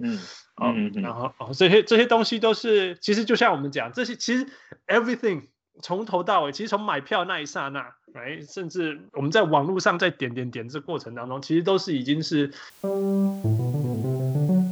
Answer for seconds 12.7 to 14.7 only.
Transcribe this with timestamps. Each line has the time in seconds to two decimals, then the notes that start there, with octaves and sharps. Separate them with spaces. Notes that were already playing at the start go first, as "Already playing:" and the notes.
12.83 G3
13.44 A2
13.59 B2
13.74 D3
13.84 B2
13.94 A2
14.04 C3
14.19 C3
14.35 D3
14.49 F#3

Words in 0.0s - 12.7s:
嗯，哦，然后哦这些这些东西都是其实就像我们讲这些，其实 everything。从头到尾，其实从买票那一刹那，哎，甚至我们在网络上在点点点这过程当中，其实都是已经是